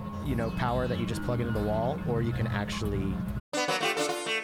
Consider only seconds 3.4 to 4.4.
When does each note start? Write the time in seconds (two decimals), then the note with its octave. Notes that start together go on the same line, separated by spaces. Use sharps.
3.53 B3 D4
3.68 F#3 A#3 B3
3.81 A3 F4 G4
3.97 D4 F4 A4
4.09 F4
4.26 A3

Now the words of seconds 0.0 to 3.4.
you know, power that you just plug into the wall, or you can actually